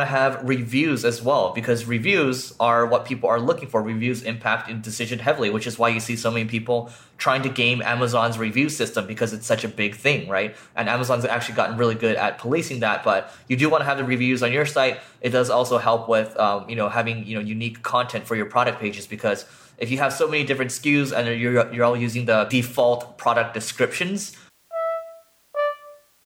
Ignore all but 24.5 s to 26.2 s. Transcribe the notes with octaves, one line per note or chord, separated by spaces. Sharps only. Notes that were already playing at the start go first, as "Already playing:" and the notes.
E5
D5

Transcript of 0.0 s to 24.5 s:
to have reviews as well because reviews are what people are looking for. Reviews impact in decision heavily, which is why you see so many people trying to game Amazon's review system because it's such a big thing, right? And Amazon's actually gotten really good at policing that. But you do want to have the reviews on your site. It does also help with um, you know having you know unique content for your product pages because if you have so many different SKUs and you're you're all using the default product descriptions,